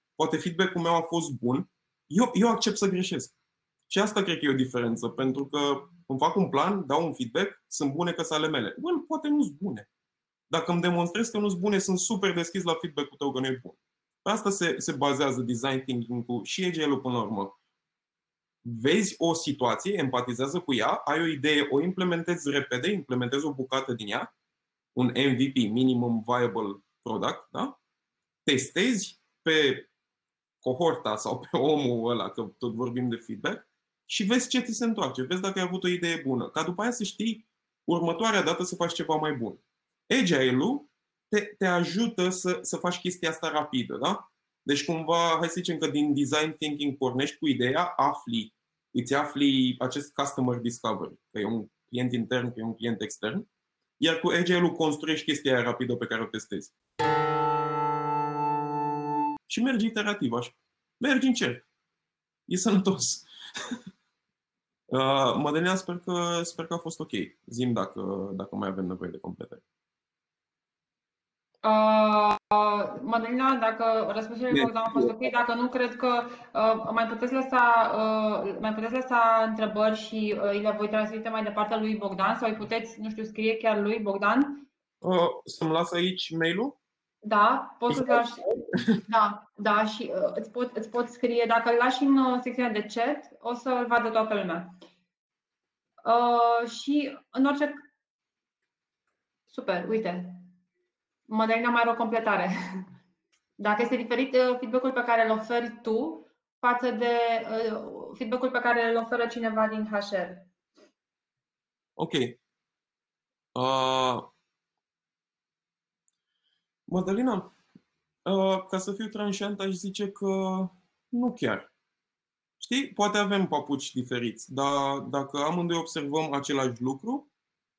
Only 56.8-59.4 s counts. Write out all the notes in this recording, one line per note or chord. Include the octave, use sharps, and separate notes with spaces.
D3 D#3 A5